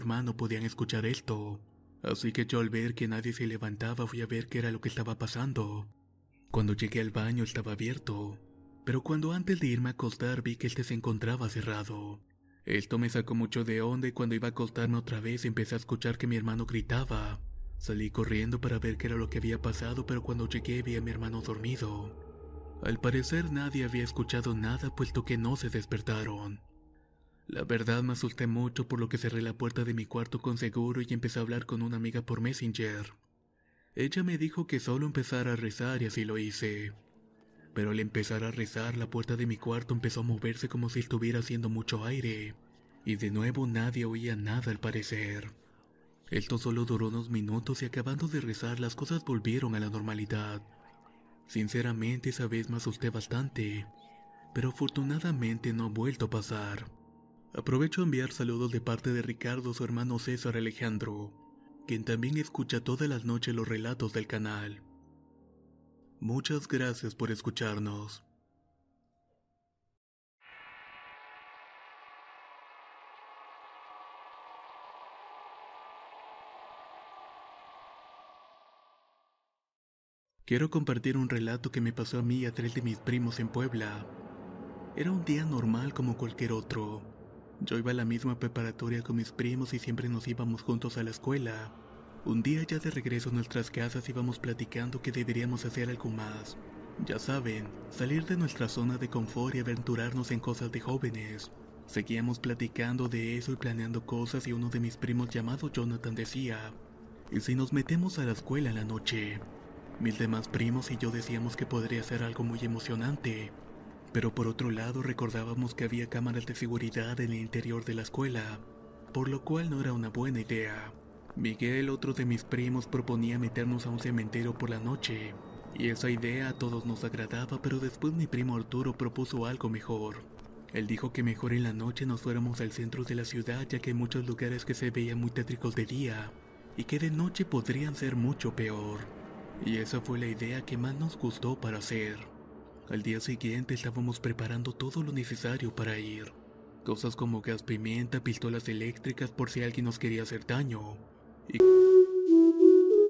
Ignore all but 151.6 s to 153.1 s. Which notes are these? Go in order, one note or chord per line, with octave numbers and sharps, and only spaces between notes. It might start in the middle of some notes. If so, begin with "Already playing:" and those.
Already playing: F#4
E4
F#4
A4
G#4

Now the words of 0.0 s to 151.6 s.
hermano podían escuchar esto. Así que yo al ver que nadie se levantaba fui a ver qué era lo que estaba pasando. Cuando llegué al baño estaba abierto pero cuando antes de irme a acostar vi que este se encontraba cerrado. Esto me sacó mucho de onda y cuando iba a acostarme otra vez empecé a escuchar que mi hermano gritaba. Salí corriendo para ver qué era lo que había pasado, pero cuando llegué vi a mi hermano dormido. Al parecer nadie había escuchado nada puesto que no se despertaron. La verdad me asusté mucho por lo que cerré la puerta de mi cuarto con seguro y empecé a hablar con una amiga por Messenger. Ella me dijo que solo empezara a rezar y así lo hice. Pero al empezar a rezar la puerta de mi cuarto empezó a moverse como si estuviera haciendo mucho aire, y de nuevo nadie oía nada al parecer. Esto solo duró unos minutos y acabando de rezar las cosas volvieron a la normalidad. Sinceramente esa vez me asusté bastante, pero afortunadamente no ha vuelto a pasar. Aprovecho a enviar saludos de parte de Ricardo, su hermano César Alejandro, quien también escucha todas las noches los relatos del canal. Muchas gracias por escucharnos. Quiero compartir un relato que me pasó a mí y a tres de mis primos en Puebla. Era un día normal como cualquier otro. Yo iba a la misma preparatoria con mis primos y siempre nos íbamos juntos a la escuela. Un día ya de regreso a nuestras casas íbamos platicando que deberíamos hacer algo más. Ya saben, salir de nuestra zona de confort y aventurarnos en cosas de jóvenes. Seguíamos platicando de eso y planeando cosas y uno de mis primos llamado Jonathan decía, ¿y si nos metemos a la escuela en la noche? Mis demás primos y yo decíamos que podría ser algo muy emocionante, pero por otro lado recordábamos que había cámaras de seguridad en el interior de la escuela, por lo cual no era una buena idea. Miguel, otro de mis primos, proponía meternos a un cementerio por la noche, y esa idea a todos nos agradaba, pero después mi primo Arturo propuso algo mejor. Él dijo que mejor en la noche nos fuéramos al centro de la ciudad ya que hay muchos lugares que se veían muy tétricos de día, y que de noche podrían ser mucho peor. Y esa fue la idea que más nos gustó para hacer. Al día siguiente estábamos preparando todo lo necesario para ir. Cosas como gas pimienta, pistolas eléctricas por si alguien nos quería hacer daño. Y